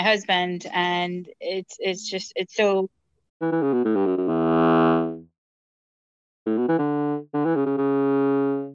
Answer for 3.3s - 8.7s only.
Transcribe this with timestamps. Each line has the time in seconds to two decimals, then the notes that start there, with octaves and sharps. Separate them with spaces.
3.41 E3
3.52 E3
3.62 C#3
3.73 B2
3.85 A2
3.95 G2
4.06 F#2
4.17 F#2
4.28 E2
6.46 A2
6.57 B2
6.68 E3
6.79 D3
7.34 D3
7.45 E3
7.56 C#3
7.66 C#3
7.77 C#3